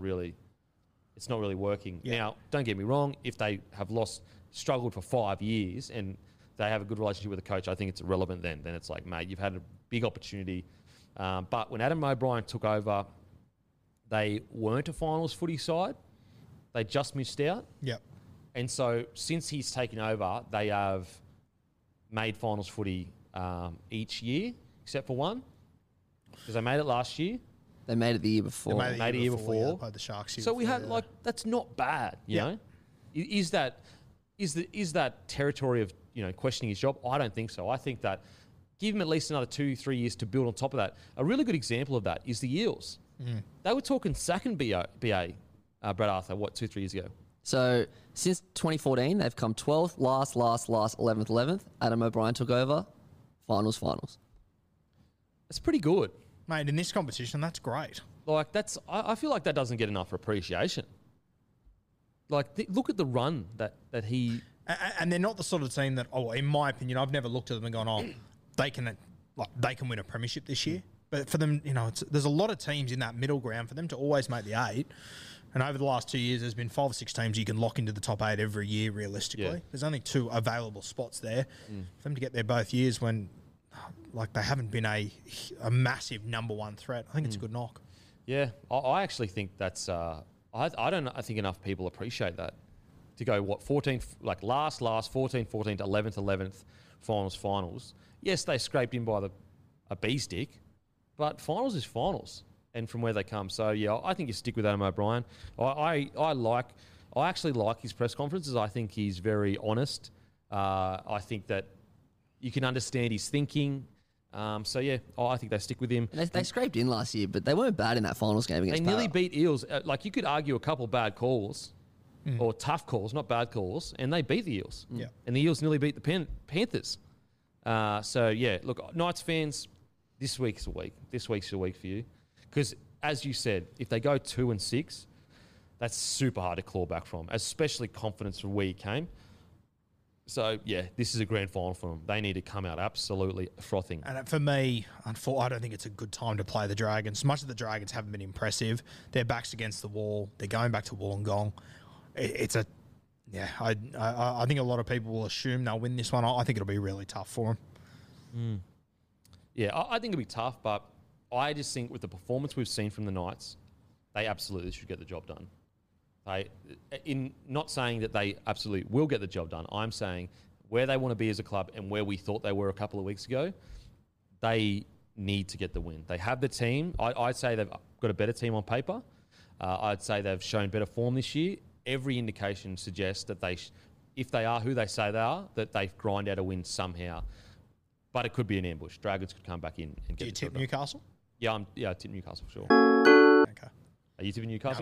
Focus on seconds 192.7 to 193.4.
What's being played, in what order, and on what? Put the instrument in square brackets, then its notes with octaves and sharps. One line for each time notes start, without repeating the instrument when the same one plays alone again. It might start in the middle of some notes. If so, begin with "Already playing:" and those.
Already playing: [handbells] A#3 C#4 F#4 A4 G#6
D4 F#4 A4 F#6